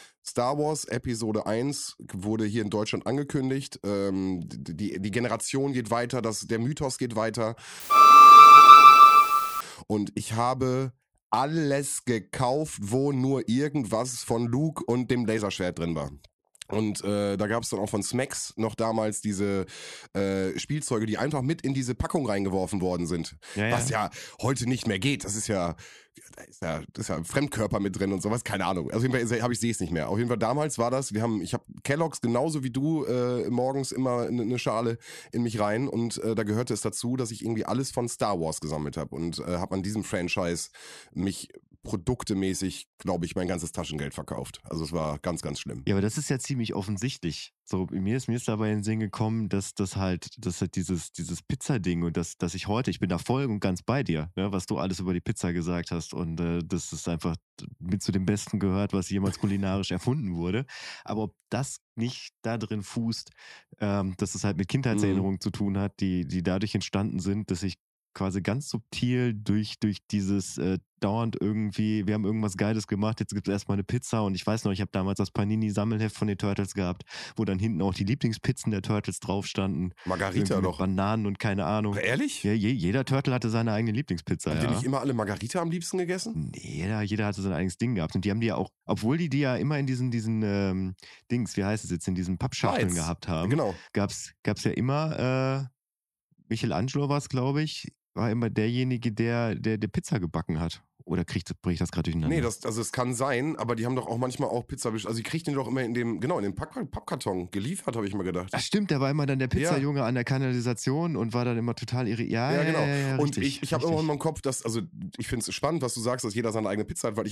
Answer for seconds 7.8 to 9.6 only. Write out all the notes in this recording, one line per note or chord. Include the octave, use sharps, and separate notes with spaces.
D6 E6